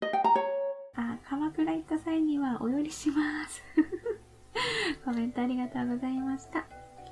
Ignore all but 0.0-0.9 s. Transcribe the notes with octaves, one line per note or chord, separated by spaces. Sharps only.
D#5
G5
A#5
C#5